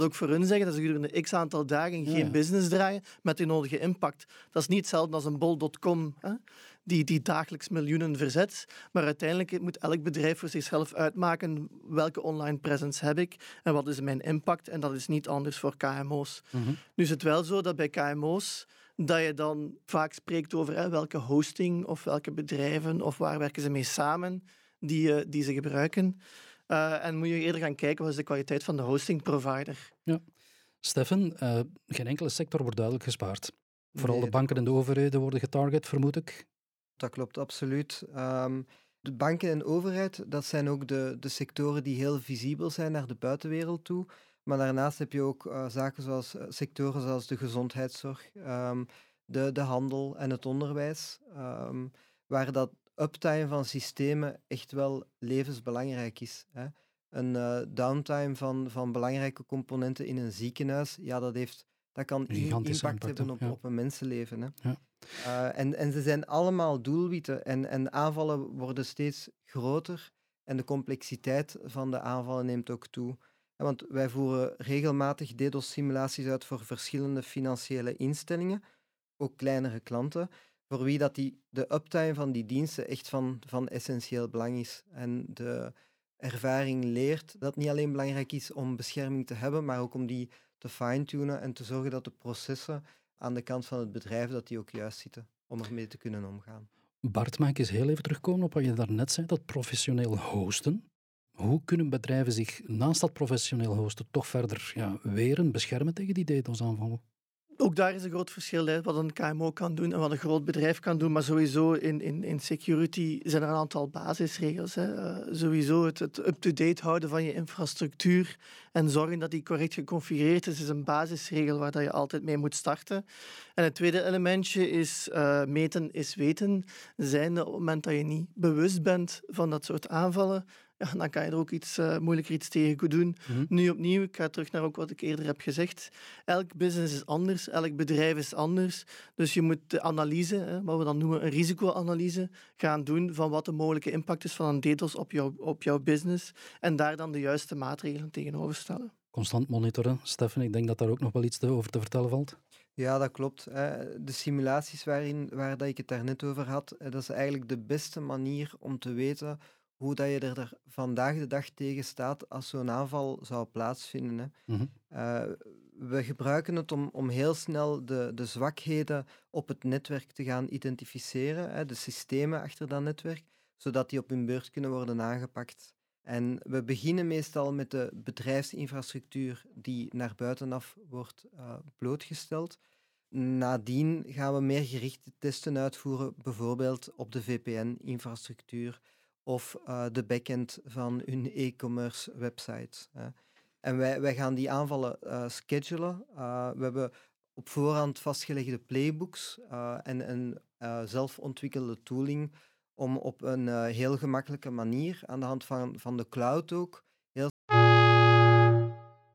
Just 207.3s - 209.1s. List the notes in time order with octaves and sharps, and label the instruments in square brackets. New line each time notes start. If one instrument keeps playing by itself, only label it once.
[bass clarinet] A#2 [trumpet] G#4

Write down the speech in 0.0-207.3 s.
ook voor hun zeggen dat ze gedurende x aantal dagen geen ja. business draaien met de nodige impact. Dat is niet hetzelfde als een bol.com die, die dagelijks miljoenen verzet, maar uiteindelijk moet elk bedrijf voor zichzelf uitmaken welke online presence heb ik en wat is mijn impact en dat is niet anders voor KMO's. Mm -hmm. Nu is het wel zo dat bij KMO's dat je dan vaak spreekt over hè, welke hosting of welke bedrijven of waar werken ze mee samen die, uh, die ze gebruiken. Uh, en moet je eerder gaan kijken wat is de kwaliteit van de hosting provider. Ja. Stefan, uh, geen enkele sector wordt duidelijk gespaard. Vooral nee, de banken en de overheden worden getarget, vermoed ik. Dat klopt, absoluut. Um, de banken en overheid, dat zijn ook de, de sectoren die heel visibel zijn naar de buitenwereld toe. Maar daarnaast heb je ook uh, zaken zoals uh, sectoren zoals de gezondheidszorg, um, de, de handel en het onderwijs, um, waar dat uptime van systemen echt wel levensbelangrijk is. Hè. Een uh, downtime van, van belangrijke componenten in een ziekenhuis, ja, dat, heeft, dat kan impact, impact hebben op, ja. op een mensenleven. Hè. Ja. Uh, en, en ze zijn allemaal doelwitten en, en aanvallen worden steeds groter en de complexiteit van de aanvallen neemt ook toe. Want wij voeren regelmatig DDoS-simulaties uit voor verschillende financiële instellingen, ook kleinere klanten, voor wie dat die, de uptime van die diensten echt van, van essentieel belang is. En de ervaring leert dat het niet alleen belangrijk is om bescherming te hebben, maar ook om die te fine-tunen en te zorgen dat de processen aan de kant van het bedrijf dat die ook juist zitten, om ermee te kunnen omgaan. Bart, mag ik eens heel even terugkomen op wat je daarnet zei, dat professioneel hosten. Hoe kunnen bedrijven zich naast dat professioneel hosten toch verder ja, weren, beschermen tegen die DDoS-aanvallen? Ook daar is een groot verschil, hè, wat een KMO kan doen en wat een groot bedrijf kan doen. Maar sowieso in, in, in security zijn er een aantal basisregels. Hè. Uh, sowieso het, het up-to-date houden van je infrastructuur en zorgen dat die correct geconfigureerd is, is een basisregel waar dat je altijd mee moet starten. En het tweede elementje is uh, meten is weten. Zijn op het moment dat je niet bewust bent van dat soort aanvallen, ja, dan kan je er ook iets uh, moeilijker iets tegen doen. Mhm. Nu opnieuw, ik ga terug naar ook wat ik eerder heb gezegd. Elk business is anders, elk bedrijf is anders. Dus je moet de analyse, hè, wat we dan noemen een risicoanalyse, gaan doen van wat de mogelijke impact is van een DDoS op, jou, op jouw business. En daar dan de juiste maatregelen tegenover stellen. Constant monitoren. Stefan, ik denk dat daar ook nog wel iets te, over te vertellen valt. Ja, dat klopt. De simulaties waarin, waar dat ik het daarnet over had, dat is eigenlijk de beste manier om te weten hoe dat je er vandaag de dag tegen staat als zo'n aanval zou plaatsvinden. Hè. Mhm. Uh, we gebruiken het om, om heel snel de, de zwakheden op het netwerk te gaan identificeren, hè, de systemen achter dat netwerk, zodat die op hun beurt kunnen worden aangepakt. En we beginnen meestal met de bedrijfsinfrastructuur die naar buitenaf wordt uh, blootgesteld. Nadien gaan we meer gerichte testen uitvoeren, bijvoorbeeld op de VPN-infrastructuur of uh, de backend van hun e-commerce website. Hè. En wij, wij gaan die aanvallen uh, schedulen. Uh, we hebben op voorhand vastgelegde playbooks en een zelf ontwikkelde tooling om op een heel gemakkelijke manier, aan de hand van, van de cloud ook, heel